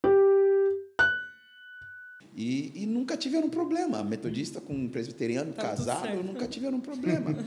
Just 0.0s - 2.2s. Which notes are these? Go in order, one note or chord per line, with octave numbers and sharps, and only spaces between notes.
G4
F#6